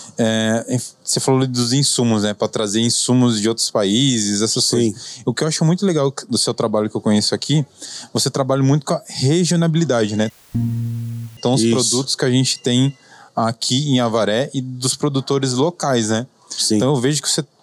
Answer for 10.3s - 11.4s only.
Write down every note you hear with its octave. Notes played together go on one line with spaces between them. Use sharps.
A#2 A#3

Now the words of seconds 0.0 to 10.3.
é, você falou dos insumos, né? Para trazer insumos de outros países, essas Sim. coisas. O que eu acho muito legal do seu trabalho que eu conheço aqui, você trabalha muito com a regionalidade, né?